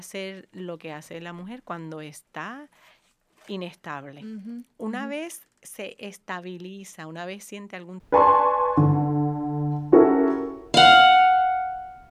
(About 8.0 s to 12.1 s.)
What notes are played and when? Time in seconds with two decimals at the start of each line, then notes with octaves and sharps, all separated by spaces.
8.12 B4 D5 G#5 A5 C6 C#6
8.77 D3
9.92 C#4 E4 F#4 G4 A4 A#4
10.74 F5 F#5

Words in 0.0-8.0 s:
a ser lo que hace la mujer cuando está inestable. Una vez se estabiliza, una vez siente algún